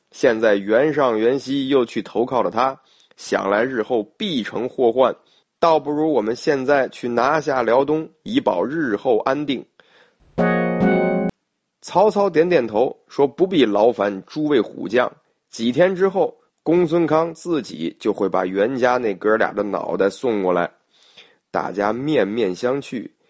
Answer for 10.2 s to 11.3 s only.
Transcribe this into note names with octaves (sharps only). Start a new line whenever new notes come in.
F3 A#3 G#4 C#5 D#5 F#5
F#3 G#3 C4 F#5